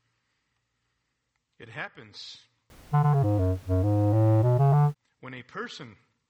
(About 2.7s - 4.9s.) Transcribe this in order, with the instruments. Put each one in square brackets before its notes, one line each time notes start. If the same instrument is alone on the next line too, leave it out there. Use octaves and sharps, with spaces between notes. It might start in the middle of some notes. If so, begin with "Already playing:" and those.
[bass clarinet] D3
D3
C#3
G#2
F#2
F#2
G#2
A2
B2
C#3
D3